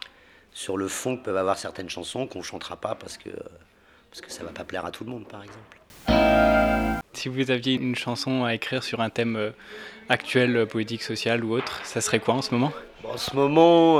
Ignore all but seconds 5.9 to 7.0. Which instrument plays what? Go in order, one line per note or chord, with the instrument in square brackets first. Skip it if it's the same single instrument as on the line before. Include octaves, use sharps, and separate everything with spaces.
[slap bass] A1 [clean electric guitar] B3 C#4 E4 [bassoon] D#4 [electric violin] F5 G5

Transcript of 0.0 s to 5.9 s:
sur le fond que peuvent avoir certaines chansons qu'on chantera pas parce que, parce que ça va pas plaire à tout le monde, par exemple.